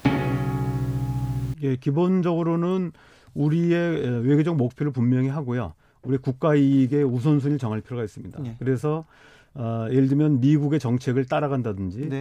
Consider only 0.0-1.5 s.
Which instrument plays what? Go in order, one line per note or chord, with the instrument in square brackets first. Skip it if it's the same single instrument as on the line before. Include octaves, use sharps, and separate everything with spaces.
[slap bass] B1 C#3 C#4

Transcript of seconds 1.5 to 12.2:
예, 기본적으로는 우리의 외교적 목표를 분명히 하고요. 우리 국가 이익의 우선순위를 정할 필요가 있습니다. 네. 그래서 어, 예를 들면 미국의 정책을 따라간다든지 네.